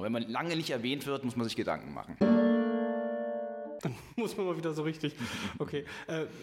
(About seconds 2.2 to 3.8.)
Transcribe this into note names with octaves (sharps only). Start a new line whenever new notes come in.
A3 A#3 D4